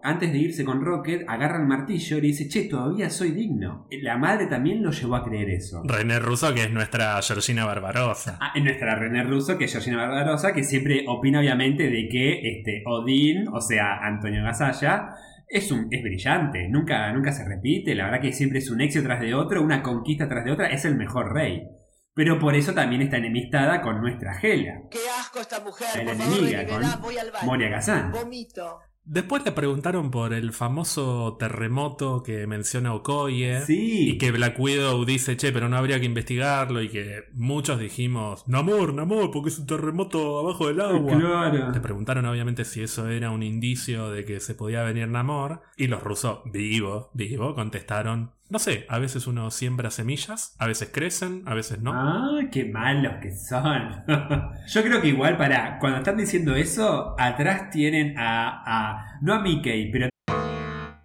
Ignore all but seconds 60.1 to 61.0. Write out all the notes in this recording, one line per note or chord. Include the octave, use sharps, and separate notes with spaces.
D#2 A3 B4 C6 C#6 D#6